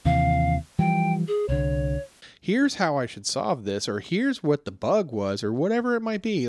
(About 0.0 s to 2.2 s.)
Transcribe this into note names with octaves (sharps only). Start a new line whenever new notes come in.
D#2 C3 E3 F5
E3 F3 G3 G5
G#4
C2 D3 C#5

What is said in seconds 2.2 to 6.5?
here's how I should solve this, or here's what the bug was, or whatever it might be.